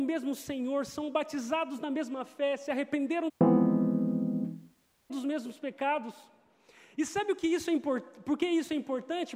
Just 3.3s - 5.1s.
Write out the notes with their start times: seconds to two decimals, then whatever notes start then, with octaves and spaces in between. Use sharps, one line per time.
3.41 E3 F3 G#3 B3 C4 D#4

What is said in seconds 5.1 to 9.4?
dos mesmos pecados. E sabe o que isso é importante? Por que isso é importante?